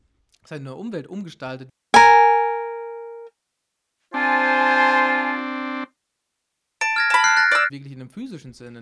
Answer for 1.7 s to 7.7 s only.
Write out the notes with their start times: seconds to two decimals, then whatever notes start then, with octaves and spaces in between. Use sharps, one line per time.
1.94 A#4 G#5
4.14 C4 D4 F4 C5 G#5 A5
6.81 A5 D7
6.96 F6 G#6 A#6
7.10 A5 B5
7.24 F6 F#6 C7
7.37 F#6 A6 A#6
7.52 D5 E6